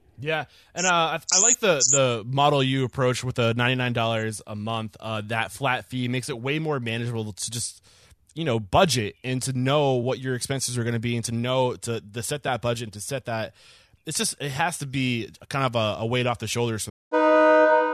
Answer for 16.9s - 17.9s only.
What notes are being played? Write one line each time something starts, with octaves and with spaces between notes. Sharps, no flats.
D#4 B4